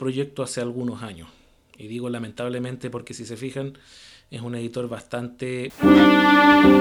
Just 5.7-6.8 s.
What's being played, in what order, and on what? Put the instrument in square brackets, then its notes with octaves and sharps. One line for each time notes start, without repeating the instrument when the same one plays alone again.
[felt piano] G3 C4 D#4 [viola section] D4
[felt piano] G3 C4